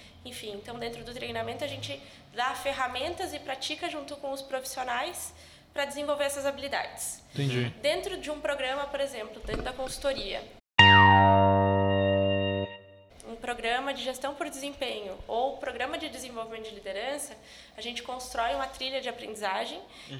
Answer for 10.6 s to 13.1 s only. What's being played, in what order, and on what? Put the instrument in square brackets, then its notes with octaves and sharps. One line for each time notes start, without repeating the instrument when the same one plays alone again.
[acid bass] G2 [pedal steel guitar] A#5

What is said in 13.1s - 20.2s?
um programa de gestão por desempenho ou programa de desenvolvimento de liderança, a gente constrói uma trilha de aprendizagem uhum.